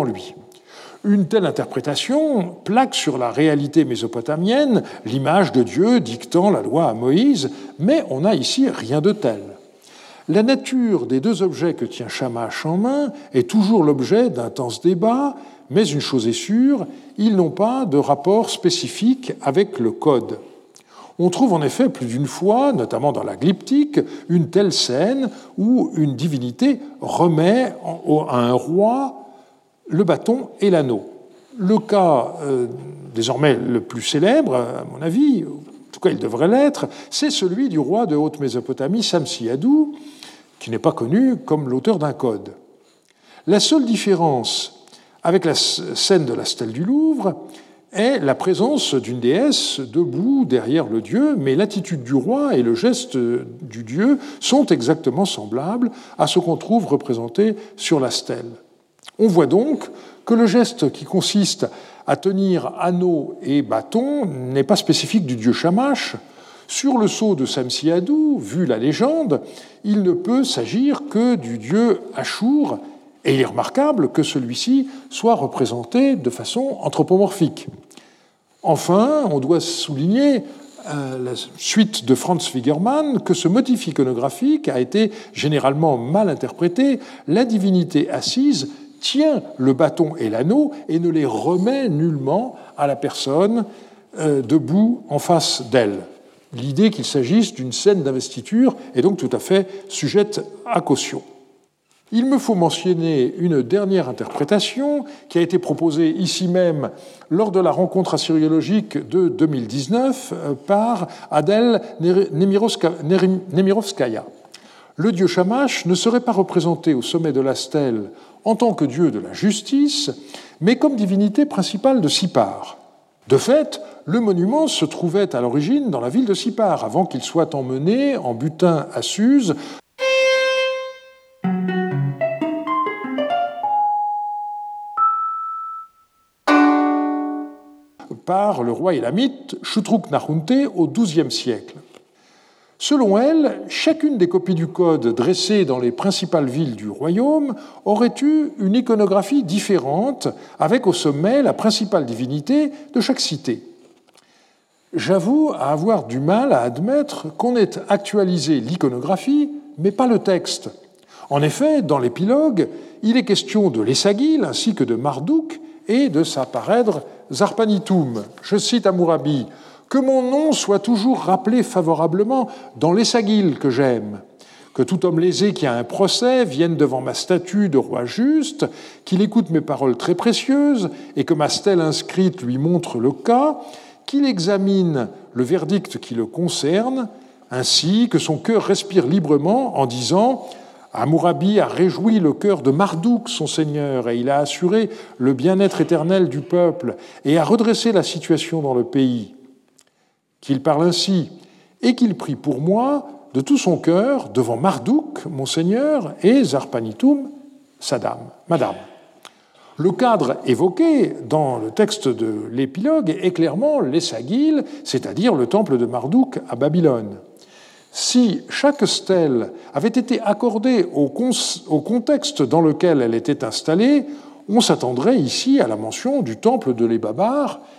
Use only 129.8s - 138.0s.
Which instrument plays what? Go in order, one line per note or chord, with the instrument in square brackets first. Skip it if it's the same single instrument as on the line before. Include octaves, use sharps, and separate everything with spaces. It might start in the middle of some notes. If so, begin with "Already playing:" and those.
[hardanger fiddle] C5
[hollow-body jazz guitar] F#3
F#4
C#3
E5
D#4
C6
G#4
C4
D5
F5
[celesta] G#5
E6
[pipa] G#3 D4 F#4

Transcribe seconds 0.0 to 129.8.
lui. Une telle interprétation plaque sur la réalité mésopotamienne l'image de Dieu dictant la loi à Moïse, mais on n'a ici rien de tel. La nature des deux objets que tient Shamash en main est toujours l'objet d'intenses débats, mais une chose est sûre, ils n'ont pas de rapport spécifique avec le code. On trouve en effet plus d'une fois, notamment dans la glyptique, une telle scène où une divinité remet à un roi le bâton et l'anneau. Le cas euh, désormais le plus célèbre, à mon avis, en tout cas il devrait l'être, c'est celui du roi de Haute-Mésopotamie, Samsiadou, qui n'est pas connu comme l'auteur d'un code. La seule différence avec la scène de la stèle du Louvre est la présence d'une déesse debout derrière le dieu, mais l'attitude du roi et le geste du dieu sont exactement semblables à ce qu'on trouve représenté sur la stèle. On voit donc que le geste qui consiste à tenir anneau et bâton n'est pas spécifique du dieu Shamash. Sur le sceau de Samsiadou, vu la légende, il ne peut s'agir que du dieu Ashur, et il est remarquable que celui-ci soit représenté de façon anthropomorphique. Enfin, on doit souligner euh, la suite de Franz Wigermann que ce motif iconographique a été généralement mal interprété. La divinité assise tient le bâton et l'anneau et ne les remet nullement à la personne euh, debout en face d'elle. L'idée qu'il s'agisse d'une scène d'investiture est donc tout à fait sujette à caution. Il me faut mentionner une dernière interprétation qui a été proposée ici même lors de la rencontre assyriologique de 2019 euh, par Adèle Nemirovskaya. Le dieu Shamash ne serait pas représenté au sommet de la stèle en tant que dieu de la justice, mais comme divinité principale de Sipar. De fait, le monument se trouvait à l'origine dans la ville de Sipar, avant qu'il soit emmené en butin à Suse